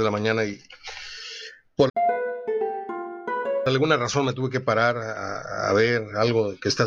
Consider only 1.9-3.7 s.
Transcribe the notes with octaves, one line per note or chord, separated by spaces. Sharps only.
F5
B4
A4
G4
F4
B4
C#5